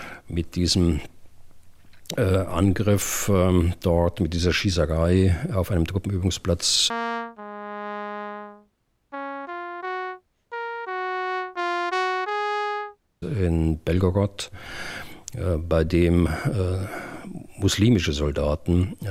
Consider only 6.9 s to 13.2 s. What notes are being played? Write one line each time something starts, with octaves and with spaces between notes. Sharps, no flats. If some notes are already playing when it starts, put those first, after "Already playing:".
Already playing: A#3
G#3
C#4
F4
F#4
A#4
F#4
F4
F#4
G#4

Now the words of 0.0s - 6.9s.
mit diesem äh, Angriff ähm, dort, mit dieser Schießerei auf einem Truppenübungsplatz